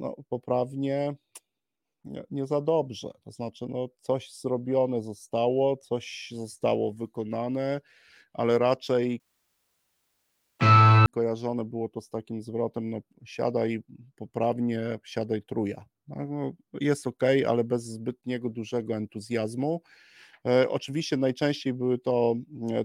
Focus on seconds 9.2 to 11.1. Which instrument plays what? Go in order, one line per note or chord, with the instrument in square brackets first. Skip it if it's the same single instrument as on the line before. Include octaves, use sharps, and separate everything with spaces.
[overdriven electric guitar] A2 [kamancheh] E6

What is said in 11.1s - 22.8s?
kojarzone było to z takim zwrotem: no, siadaj poprawnie, siadaj truja. No, jest ok, ale bez zbytniego dużego entuzjazmu. E, oczywiście najczęściej były to e,